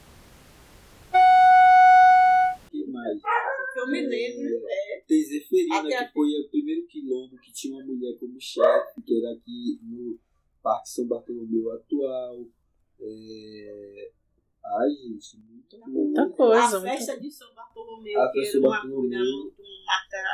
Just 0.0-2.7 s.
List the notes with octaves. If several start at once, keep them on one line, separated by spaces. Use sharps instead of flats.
F#5